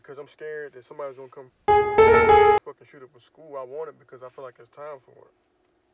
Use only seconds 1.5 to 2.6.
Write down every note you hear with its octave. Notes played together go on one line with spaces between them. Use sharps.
G#4
A4
A#4
A4
G#4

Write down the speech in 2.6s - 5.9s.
fucking shoot up a school. I want it because I feel like it's time for it.